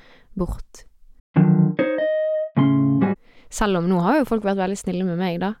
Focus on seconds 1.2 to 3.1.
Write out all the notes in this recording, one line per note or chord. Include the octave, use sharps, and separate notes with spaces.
D3 D#3 F3 F#3
D#4 C5 C#5
D#5
A2 C#3 C#4 C6
G#2 G3 G#3 F#4 G#5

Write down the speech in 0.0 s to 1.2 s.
bort.